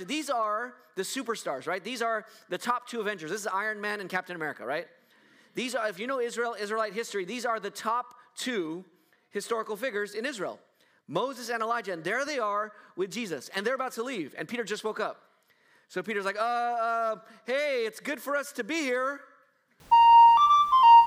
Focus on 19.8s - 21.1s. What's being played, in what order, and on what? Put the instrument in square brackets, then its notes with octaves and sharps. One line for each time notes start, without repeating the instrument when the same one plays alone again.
[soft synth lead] A#5
D6
D6
C6
A#5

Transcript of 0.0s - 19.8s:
These are the superstars, right? These are the top two Avengers. This is Iron Man and Captain America, right? These are, if you know Israel, Israelite history, these are the top two historical figures in Israel Moses and Elijah. And there they are with Jesus. And they're about to leave. And Peter just woke up. So Peter's like, uh, uh hey, it's good for us to be here.